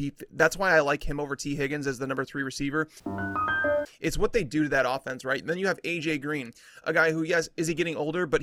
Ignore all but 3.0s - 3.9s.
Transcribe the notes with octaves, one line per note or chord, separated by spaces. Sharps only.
G2
F#6
D#6
G6
D4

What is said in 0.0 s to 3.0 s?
He that's why I like him over Tee Higgins as the number three receiver.